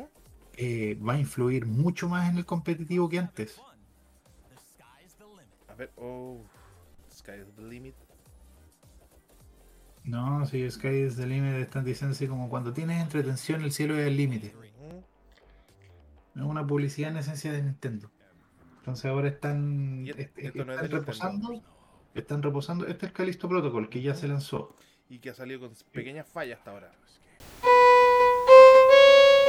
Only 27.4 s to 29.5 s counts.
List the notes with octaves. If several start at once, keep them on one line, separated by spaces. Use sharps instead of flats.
B4
C5
C#5